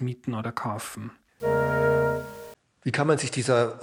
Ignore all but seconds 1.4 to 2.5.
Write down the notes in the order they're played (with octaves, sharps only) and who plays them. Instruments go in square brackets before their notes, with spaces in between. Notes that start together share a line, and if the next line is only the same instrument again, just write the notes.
[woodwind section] E2 C#3 G#3 A3 A#4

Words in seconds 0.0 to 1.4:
mieten oder kaufen?